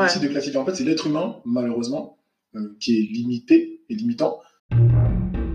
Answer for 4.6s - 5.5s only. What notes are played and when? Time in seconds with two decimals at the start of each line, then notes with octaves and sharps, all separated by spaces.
4.71 A#2 D#4
4.89 D1
5.05 C#2 F#3
5.34 D2 E4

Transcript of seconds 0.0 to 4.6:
décides de classifier. En fait, c'est l'être humain, malheureusement, euh, qui est limité et limitant.